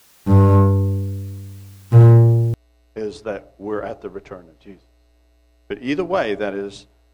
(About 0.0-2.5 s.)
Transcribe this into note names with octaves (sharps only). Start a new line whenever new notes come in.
G2
A#2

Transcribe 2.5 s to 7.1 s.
is that we're at the return of Jesus. But either way, that is